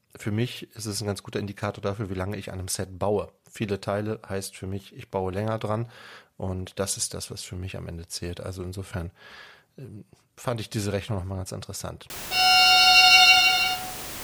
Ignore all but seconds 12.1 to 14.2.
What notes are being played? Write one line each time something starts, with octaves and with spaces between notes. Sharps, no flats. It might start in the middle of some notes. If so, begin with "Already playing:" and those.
F#5 F6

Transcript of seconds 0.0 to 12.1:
für mich ist es ein ganz guter Indikator dafür, wie lange ich an einem Set baue. Viele Teile heißt für mich, ich baue länger dran und das ist das, was für mich am Ende zählt. Also insofern ähm, fand ich diese Rechnung nochmal ganz interessant.